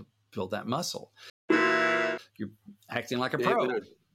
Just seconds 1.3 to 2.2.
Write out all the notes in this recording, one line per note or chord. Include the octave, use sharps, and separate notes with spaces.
A#2 E3 F#4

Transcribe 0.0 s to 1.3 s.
build that muscle.